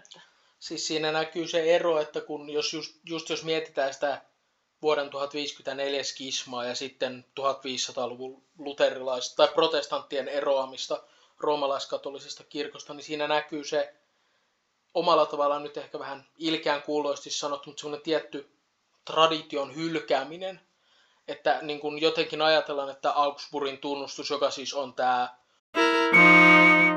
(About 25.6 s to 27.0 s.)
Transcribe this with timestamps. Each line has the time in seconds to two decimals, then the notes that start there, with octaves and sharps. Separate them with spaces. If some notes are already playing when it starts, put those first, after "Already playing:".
25.75 E4 A#4
26.14 F3 D#4 C#7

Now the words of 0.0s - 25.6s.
Että... Siis siinä näkyy se ero, että kun jos just, just jos mietitään sitä vuoden 1054 skismaa ja sitten 1500-luvun luterilaista tai protestanttien eroamista roomalaiskatolisesta kirkosta, niin siinä näkyy se omalla tavallaan nyt ehkä vähän ilkeän kuuloisesti sanottu, mutta semmoinen tietty tradition hylkääminen, että niin kuin jotenkin ajatellaan, että Augsburgin tunnustus, joka siis on tämä